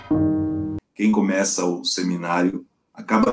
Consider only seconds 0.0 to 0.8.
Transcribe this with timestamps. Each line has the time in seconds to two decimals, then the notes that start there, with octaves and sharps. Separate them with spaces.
0.11 D#3 D#4